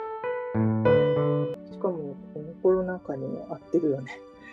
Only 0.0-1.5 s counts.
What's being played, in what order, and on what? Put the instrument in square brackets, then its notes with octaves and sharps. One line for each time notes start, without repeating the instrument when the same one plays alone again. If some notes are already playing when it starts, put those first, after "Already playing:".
Already playing: [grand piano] A4
[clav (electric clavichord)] B4
A2
[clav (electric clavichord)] D3 [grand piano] B4
[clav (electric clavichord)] D3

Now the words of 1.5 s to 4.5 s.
しかもこのコロナ禍にも合ってるよね。